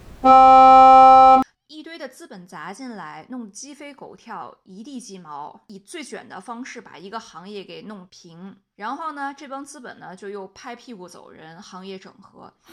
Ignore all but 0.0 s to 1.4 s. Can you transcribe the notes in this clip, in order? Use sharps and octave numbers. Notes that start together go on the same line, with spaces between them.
C4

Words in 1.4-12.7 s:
一堆的资本砸进来，弄鸡飞狗跳，一地鸡毛，以最卷的方式把一个行业给弄平。然后呢，这帮资本呢就又拍屁股走人，行业整合。